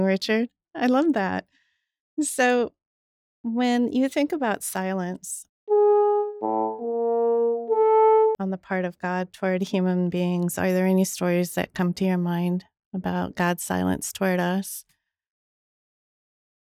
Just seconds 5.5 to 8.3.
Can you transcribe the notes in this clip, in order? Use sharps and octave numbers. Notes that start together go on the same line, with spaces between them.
G#4
A2
A#3
A4